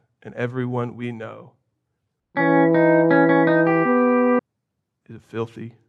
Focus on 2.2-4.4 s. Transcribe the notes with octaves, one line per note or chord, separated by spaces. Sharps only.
E3 C#4
D#4
C#4
C#4
D#4
G4
B3